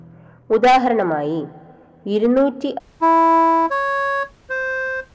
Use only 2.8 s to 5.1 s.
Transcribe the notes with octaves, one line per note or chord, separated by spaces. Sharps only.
E4
C#5
C5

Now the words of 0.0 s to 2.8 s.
ഉദാഹരണമായി ഇരുന്നൂറ്റി